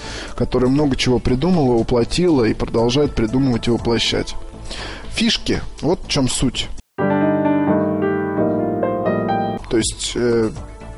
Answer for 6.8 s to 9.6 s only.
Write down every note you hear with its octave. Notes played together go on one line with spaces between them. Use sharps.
G2 D3 G3 G4
D4
D#4
D4
G2 D#3 A3 D#4
G4
A#1 A2 G3 A#3 D#4
F4
C5
A#1 A2 G3 A#3 D#5
G5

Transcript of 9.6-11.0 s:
То есть, э,